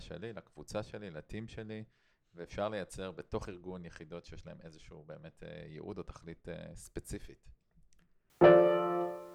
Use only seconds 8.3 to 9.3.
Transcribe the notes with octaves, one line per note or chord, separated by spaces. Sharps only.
F3 A4 D5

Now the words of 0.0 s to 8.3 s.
שלי, לקבוצה שלי, ל team שלי, ואפשר לייצר בתוך ארגון יחידות שיש להם איזשהו באמת אה, ייעוד או תכלית אה, ספציפית.